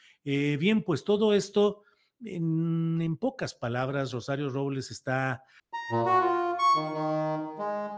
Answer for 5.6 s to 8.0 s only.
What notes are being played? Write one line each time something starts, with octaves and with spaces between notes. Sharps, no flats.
A#5
A#2
F#4
F4
C#6
D#3
D#3
G#3